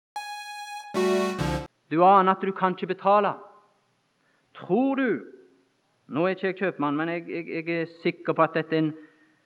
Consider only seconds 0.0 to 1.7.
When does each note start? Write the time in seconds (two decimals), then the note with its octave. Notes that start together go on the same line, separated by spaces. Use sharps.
0.16 G#5
0.94 G3 A3 F#4
1.39 C2 D3 F3